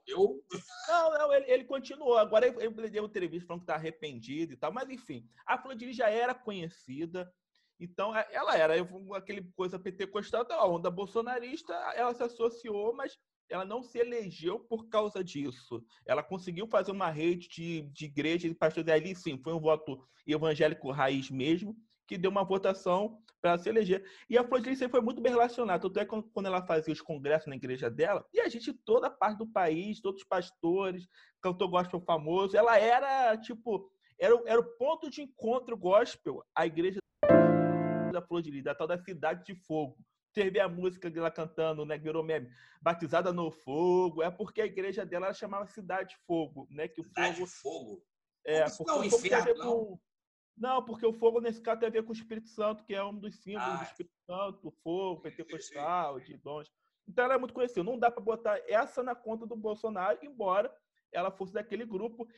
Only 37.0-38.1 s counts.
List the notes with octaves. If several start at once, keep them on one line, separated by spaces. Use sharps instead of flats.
D5
A2 E3 A3 D4 F4 C5 E5